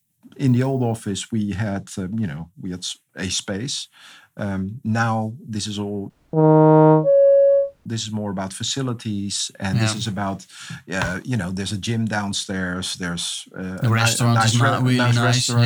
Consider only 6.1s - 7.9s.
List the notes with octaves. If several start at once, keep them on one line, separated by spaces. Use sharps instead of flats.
D#3
C#5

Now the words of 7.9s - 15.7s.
This is more about facilities, and this is about, uh, you know, there's a gym downstairs. There's uh, The restaurant is re- really nice, restaurant.